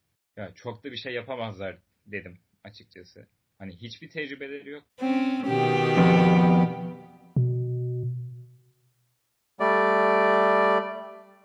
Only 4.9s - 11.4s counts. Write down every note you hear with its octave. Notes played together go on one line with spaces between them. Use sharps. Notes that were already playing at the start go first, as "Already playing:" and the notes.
C4 C#4
B2 D#3 G4
F2 B3
B2
G3 A3 D5